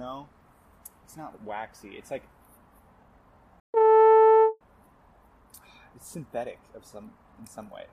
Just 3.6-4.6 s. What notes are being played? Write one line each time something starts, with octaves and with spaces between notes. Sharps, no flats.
A4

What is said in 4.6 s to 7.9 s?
it's synthetic of some in some way.